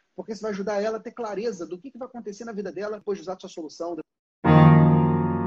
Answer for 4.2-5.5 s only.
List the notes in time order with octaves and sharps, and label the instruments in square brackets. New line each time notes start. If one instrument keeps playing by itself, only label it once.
[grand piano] F#2 F3 A#3 F4 [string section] D#3